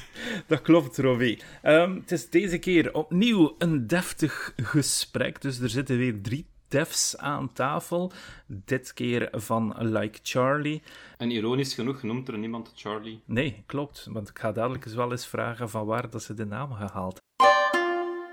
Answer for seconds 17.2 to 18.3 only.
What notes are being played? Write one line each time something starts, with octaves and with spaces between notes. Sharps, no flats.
D5 G5 C6
F4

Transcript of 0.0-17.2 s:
dat klopt, Robbie. Um, het is deze keer opnieuw een deftig gesprek. Dus er zitten weer drie devs aan tafel. Dit keer van Like Charlie. En ironisch genoeg noemt er niemand Charlie. Nee, klopt. Want ik ga dadelijk eens wel eens vragen van waar dat ze de naam gehaald